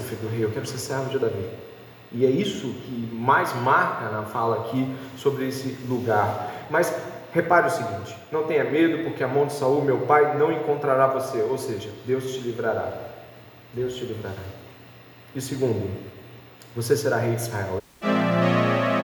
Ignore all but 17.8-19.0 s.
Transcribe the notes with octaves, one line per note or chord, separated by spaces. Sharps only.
A#2 F3 G#3 C4 D5 E5
C#5 D#5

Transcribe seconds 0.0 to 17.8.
filho do rei, eu quero ser servo de Davi. E é isso que mais marca na fala aqui sobre esse lugar. Mas repare o seguinte: não tenha medo, porque a mão de Saul, meu pai, não encontrará você. Ou seja, Deus te livrará. Deus te livrará. E segundo, você será rei de Israel.